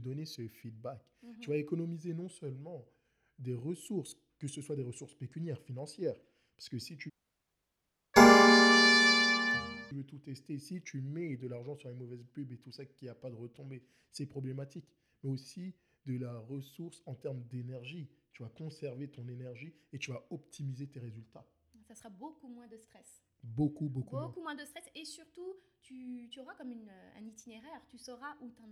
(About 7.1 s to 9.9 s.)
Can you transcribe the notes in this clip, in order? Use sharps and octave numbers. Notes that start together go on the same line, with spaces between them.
G3 G#3 A#3 D5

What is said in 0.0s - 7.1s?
donner ce feedback. Mhm. Tu vas économiser non seulement des ressources, que ce soit des ressources pécuniaires, financières, parce que si tu